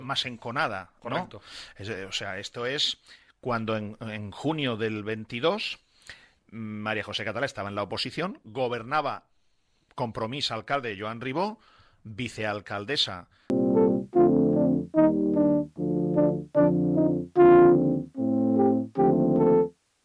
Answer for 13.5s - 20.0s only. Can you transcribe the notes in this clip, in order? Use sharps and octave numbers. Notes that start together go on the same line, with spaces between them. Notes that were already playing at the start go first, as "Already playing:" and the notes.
Already playing: C2 A#2 G3 C4
A4
F2 D3 A3 C4 F4
D4
D#2 D#3 G3 D#4
D4
D2 D3 F3
D4
F2 D3 F3 D4
D#4
D#2 D3 F3 C4 F4
A2 A3 C4
G4
D#2 D3 F3 A3 C4 G4
A4